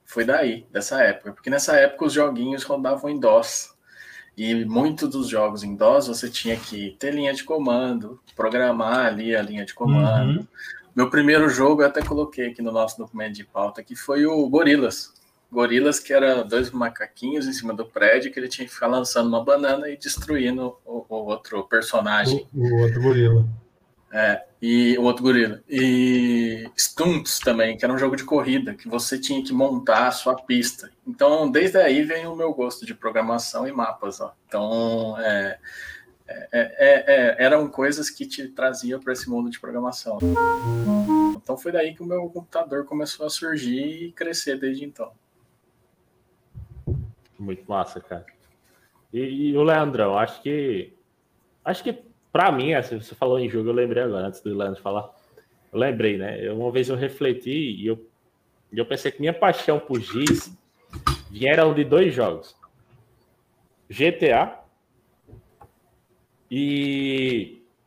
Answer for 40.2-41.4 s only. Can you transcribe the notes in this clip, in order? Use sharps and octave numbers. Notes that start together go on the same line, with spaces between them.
F2
A#4
A#2
G#3
D#4